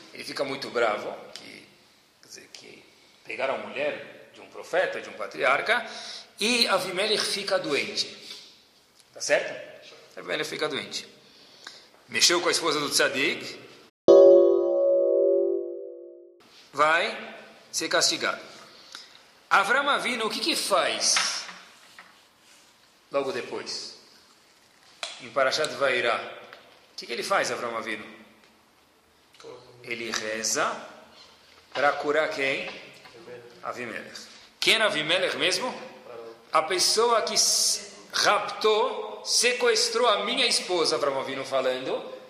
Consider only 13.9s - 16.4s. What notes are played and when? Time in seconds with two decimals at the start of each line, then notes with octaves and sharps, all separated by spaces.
14.08 F4 G4 B4 C#5 D#5